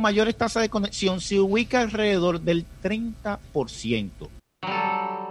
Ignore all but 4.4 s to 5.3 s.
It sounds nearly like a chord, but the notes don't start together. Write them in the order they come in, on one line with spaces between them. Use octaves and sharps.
F#3 G3 A4